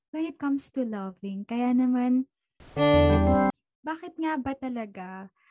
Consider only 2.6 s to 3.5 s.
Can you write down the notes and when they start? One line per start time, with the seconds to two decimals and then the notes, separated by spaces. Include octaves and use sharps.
2.76 D3 D4
2.94 E2
3.10 G3
3.27 C4